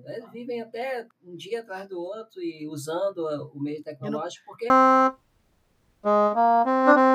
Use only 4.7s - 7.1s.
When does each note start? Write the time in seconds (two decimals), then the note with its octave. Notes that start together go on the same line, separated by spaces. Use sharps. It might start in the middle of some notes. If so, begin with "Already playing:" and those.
Already playing: C4
6.05 G#3
6.35 A#3
6.66 C4
6.87 D4
6.95 C4